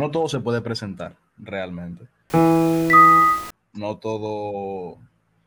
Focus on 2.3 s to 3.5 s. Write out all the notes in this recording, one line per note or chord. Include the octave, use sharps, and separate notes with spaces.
E3
D#6 B6